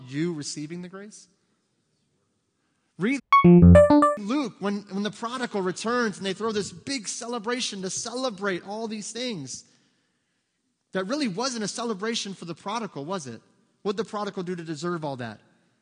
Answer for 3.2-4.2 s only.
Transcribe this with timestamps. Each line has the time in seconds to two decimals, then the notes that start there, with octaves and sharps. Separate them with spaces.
3.32 C#6
3.44 F3
3.62 F2
3.75 D5
3.90 D4
4.02 D5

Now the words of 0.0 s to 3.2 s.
you receiving the grace? Read